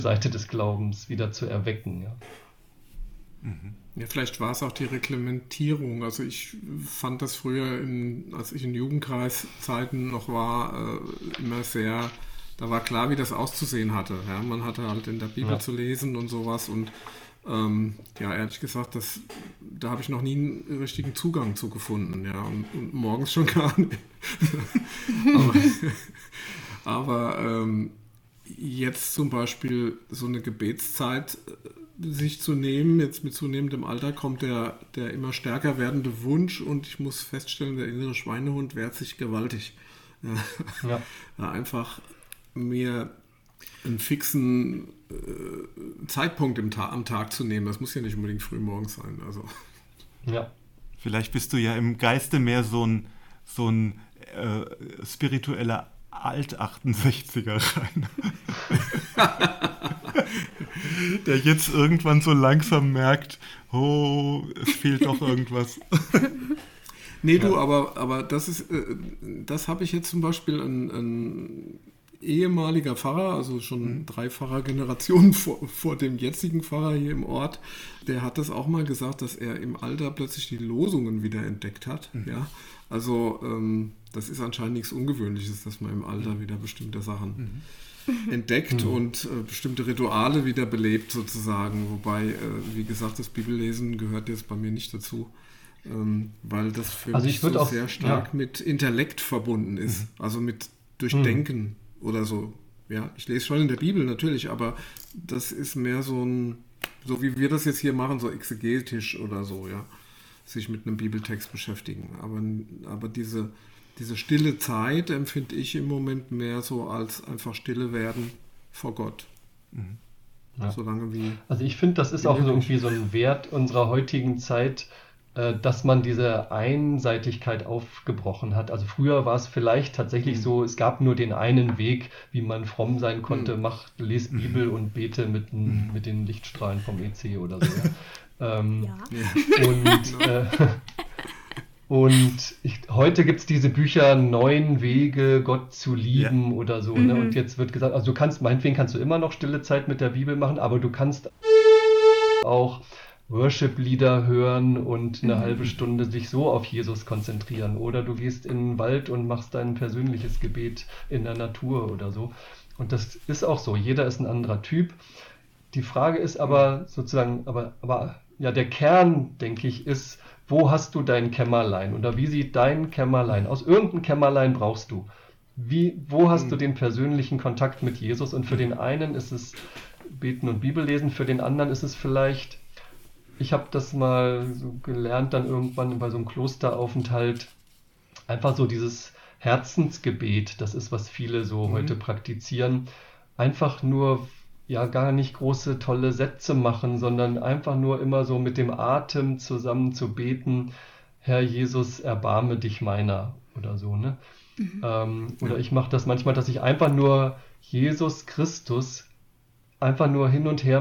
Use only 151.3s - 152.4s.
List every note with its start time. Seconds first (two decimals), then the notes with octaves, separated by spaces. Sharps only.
151.41 A4
151.95 A4